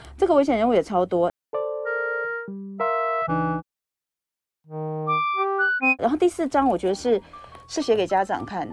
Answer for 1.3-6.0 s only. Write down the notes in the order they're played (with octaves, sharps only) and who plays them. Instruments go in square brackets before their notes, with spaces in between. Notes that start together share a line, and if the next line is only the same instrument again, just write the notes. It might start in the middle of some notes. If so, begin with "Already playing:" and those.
[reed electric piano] A4 C5 D5
[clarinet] A#4
[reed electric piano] G3
[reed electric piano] A#4 F5 C6 [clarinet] E5
[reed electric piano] C#2 D4 D#4 [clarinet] E3
[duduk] D#3
[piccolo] D6
[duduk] G4
[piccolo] F#6
[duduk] C4 [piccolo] D#7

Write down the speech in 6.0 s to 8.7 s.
然后第四章，我觉得是是写给家长看的。